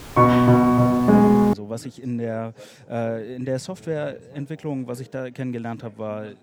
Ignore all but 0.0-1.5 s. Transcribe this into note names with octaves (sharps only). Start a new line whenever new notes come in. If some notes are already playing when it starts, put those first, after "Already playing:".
B2 C#6
B2
B2
G#3